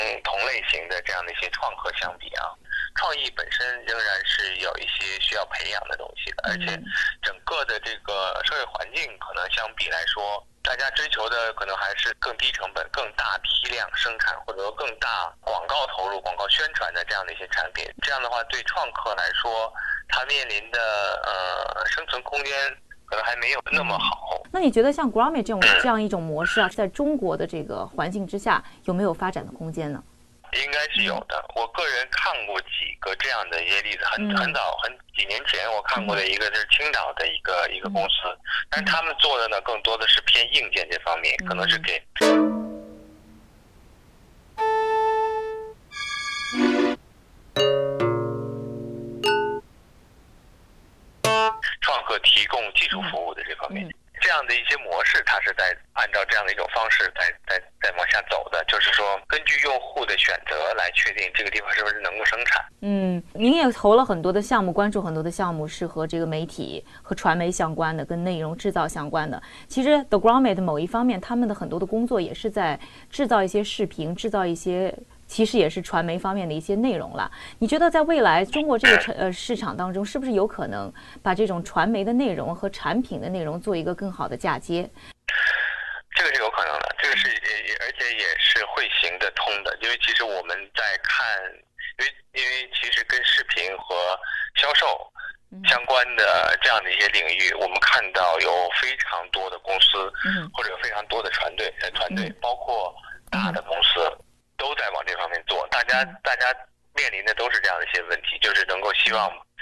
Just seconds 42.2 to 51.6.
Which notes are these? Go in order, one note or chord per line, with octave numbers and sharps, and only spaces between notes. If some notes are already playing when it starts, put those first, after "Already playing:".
A3 D#4 B4 C#5 D5 E5
A4 A5
D6 G#6 C#7
B3 D4 F4 F#4 B4
C#3 G#4 D5
A#2
G#4 A5 F#6
A3